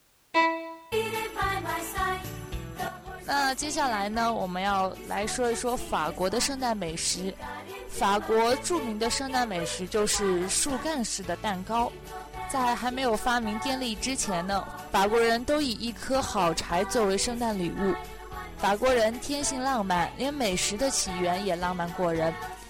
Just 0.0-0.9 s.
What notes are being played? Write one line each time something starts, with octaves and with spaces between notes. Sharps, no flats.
E4